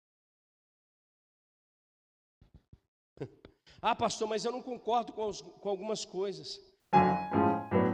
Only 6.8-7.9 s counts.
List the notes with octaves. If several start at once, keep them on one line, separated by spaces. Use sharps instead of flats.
F#1 F2 D3 F#3 G#5
A2 F3 G#3 C#4
A2 F#3 B3 D4